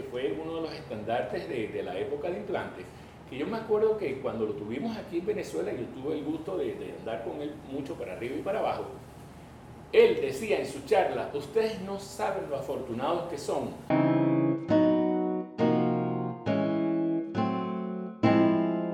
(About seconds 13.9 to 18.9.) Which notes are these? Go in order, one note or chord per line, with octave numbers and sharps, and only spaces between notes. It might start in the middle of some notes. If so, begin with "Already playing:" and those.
Already playing: C#3 E3 G3 C4 D#4
F#3 B3 D#4 F#4
C3 F3 A#3 D#4 F#4
E3 G#3 C#4
F#3 A3 C4
F3 G#3 C4 E4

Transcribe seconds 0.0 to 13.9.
fue uno de los estandartes de, de la época de implantes, que yo me acuerdo que cuando lo tuvimos aquí en Venezuela, yo tuve el gusto de, de andar con él mucho para arriba y para abajo, él decía en su charla, ustedes no saben lo afortunados que son,